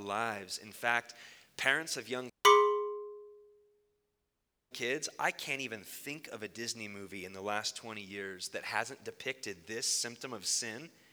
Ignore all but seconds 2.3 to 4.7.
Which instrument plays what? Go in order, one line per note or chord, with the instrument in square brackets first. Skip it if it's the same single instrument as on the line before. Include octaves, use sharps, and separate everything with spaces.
[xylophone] G#4 B5 C6 D6 B6 C#7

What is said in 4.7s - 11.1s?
kids, I can't even think of a Disney movie in the last 20 years that hasn't depicted this symptom of sin